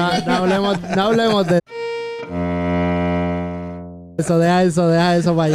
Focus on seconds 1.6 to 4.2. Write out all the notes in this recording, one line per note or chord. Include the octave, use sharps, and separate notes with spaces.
A#4
F2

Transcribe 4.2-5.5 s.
eso, deja eso, deja eso para